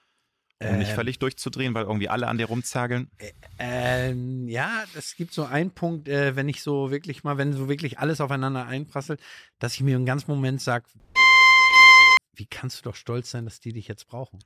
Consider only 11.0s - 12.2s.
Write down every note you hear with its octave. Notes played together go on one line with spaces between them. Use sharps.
C6
C6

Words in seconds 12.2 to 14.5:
wie kannst du doch stolz sein, dass die dich jetzt brauchen?